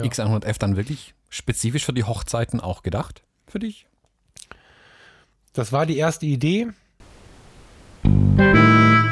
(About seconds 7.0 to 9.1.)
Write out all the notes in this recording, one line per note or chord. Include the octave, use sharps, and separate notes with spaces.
G1
G3 C5
A2 D#3 E4